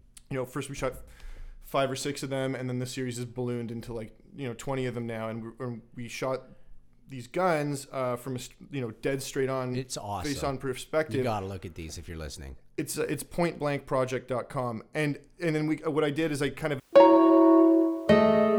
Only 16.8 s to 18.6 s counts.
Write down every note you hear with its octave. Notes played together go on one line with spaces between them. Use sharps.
E4 F#4 C#5 A#5
A3 G#4 D#5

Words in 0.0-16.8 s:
you know, first we shot five or six of them, and then the series has ballooned into like you know twenty of them now, and we, and we shot these guns uh, from a you know dead straight on, It's awesome. face on perspective. You perspective. got to look at these if you're listening. It's uh, it's pointblankproject.com, and and then we what I did is I kind of